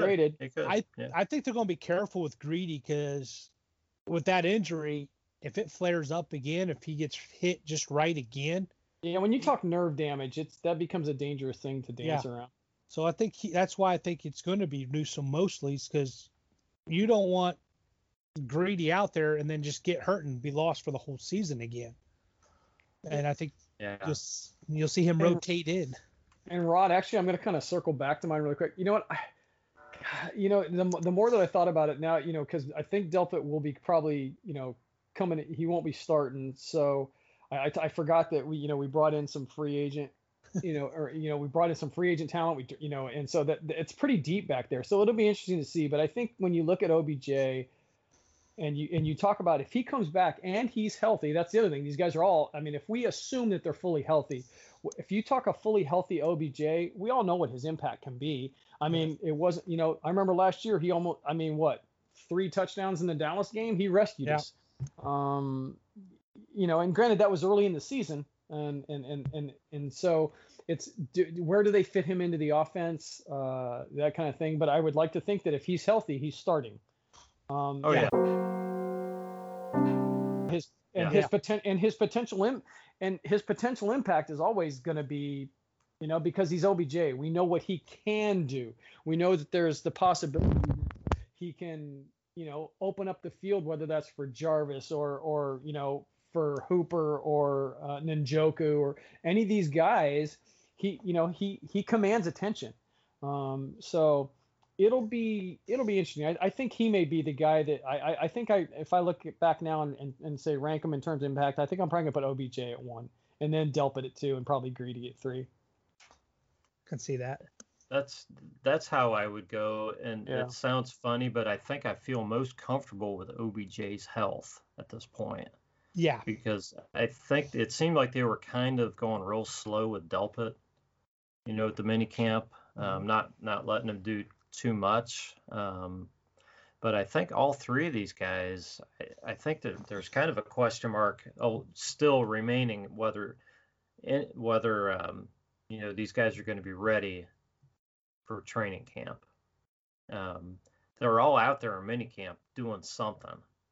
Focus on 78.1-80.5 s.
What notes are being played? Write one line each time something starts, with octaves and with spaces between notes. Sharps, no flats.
F#3 A#3 F#4 C5
C3 G3 D4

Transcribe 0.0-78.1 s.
rated. Could. I yeah. I think they're going to be careful with Greedy because with that injury, if it flares up again, if he gets hit just right again, Yeah, when you talk nerve damage, it's that becomes a dangerous thing to dance Yeah. around. so I think he, that's why I think it's going to be Newsome mostly because you don't want Greedy out there and then just get hurt and be lost for the whole season again. And I think yeah. you'll, you'll see him And- rotate in. And Rod, actually, I'm going to kind of circle back to mine really quick. You know what? I, you know, the, the more that I thought about it now, you know, because I think Delpit will be probably, you know, coming. He won't be starting. So I, I, I forgot that we, you know, we brought in some free agent, you know, or you know, we brought in some free agent talent. We, you know, and so that it's pretty deep back there. So it'll be interesting to see. But I think when you look at OBJ, and you and you talk about if he comes back and he's healthy, that's the other thing. These guys are all. I mean, if we assume that they're fully healthy, if you talk a fully healthy OBJ, we all know what his impact can be. I mean, it wasn't. You know, I remember last year he almost. I mean, what three touchdowns in the Dallas game? He rescued Yeah. us. Um, you know, and granted that was early in the season, and and and and and so it's do, where do they fit him into the offense, uh, that kind of thing. But I would like to think that if he's healthy, he's starting. Um, Oh, and yeah.